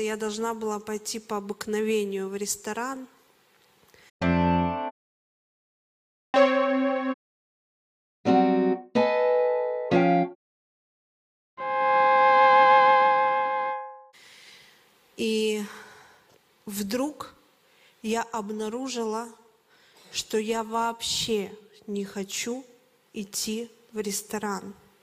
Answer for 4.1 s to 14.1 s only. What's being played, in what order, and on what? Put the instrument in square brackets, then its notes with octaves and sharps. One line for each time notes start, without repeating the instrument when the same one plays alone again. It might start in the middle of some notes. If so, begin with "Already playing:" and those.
[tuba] F2 [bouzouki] A3 C4 D4
[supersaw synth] C4 C#5
[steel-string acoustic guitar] F#3 G3 C4 F#4
A4 B4 D#5 G#5 A5
F3 C#4 D#5 F5 G5
[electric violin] C5 G#5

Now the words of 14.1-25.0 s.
И вдруг я обнаружила, что я вообще не хочу идти в ресторан,